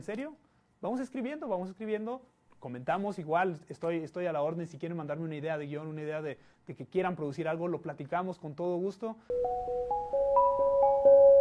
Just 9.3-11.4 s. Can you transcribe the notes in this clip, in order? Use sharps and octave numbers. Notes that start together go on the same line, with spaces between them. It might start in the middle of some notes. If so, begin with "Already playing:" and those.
Already playing: B4
F#5
B4
G#5
C#5
B5
C#5
G#5
C#5